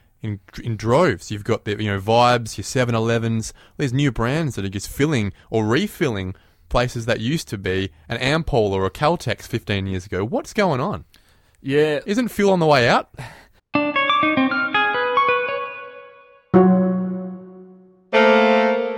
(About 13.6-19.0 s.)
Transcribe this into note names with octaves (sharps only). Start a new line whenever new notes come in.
D4
C#5
D6
D#4
C4
F6
G#4
B4
C#6
B4
C#5
F#3 F4 F#4 C#5
A3 A#3 C5